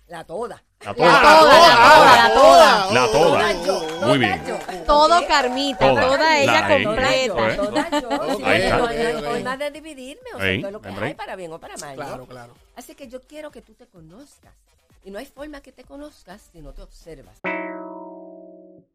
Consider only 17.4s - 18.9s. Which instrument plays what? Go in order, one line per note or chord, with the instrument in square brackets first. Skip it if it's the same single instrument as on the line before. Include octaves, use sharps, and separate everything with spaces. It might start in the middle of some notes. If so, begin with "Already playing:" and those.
[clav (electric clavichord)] F#3 D#4 E4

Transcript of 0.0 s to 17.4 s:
La toda. La La toda. toda, la toda, la toda. La toda. Toda yo, Muy toda bien. Todo. Carmita, Toda. toda, La ella completa. Toda Eso yo, toda Ahí está. no hay- forma de dividirme, o sea, es lo que hay para bien o para mal. Claro, claro. Así que yo quiero que tú te conozcas. Y no hay forma que te conozcas si no te observas.